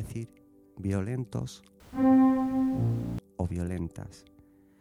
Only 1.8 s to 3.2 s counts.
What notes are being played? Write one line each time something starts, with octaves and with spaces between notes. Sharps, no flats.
C4
A#1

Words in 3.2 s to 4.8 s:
o violentas.